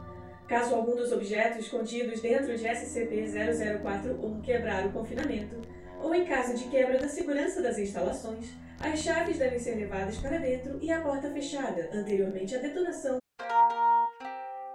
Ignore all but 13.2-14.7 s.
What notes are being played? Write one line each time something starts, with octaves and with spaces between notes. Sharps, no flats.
A#3 D#4 G4 C5
A#4
A#4
C4 G4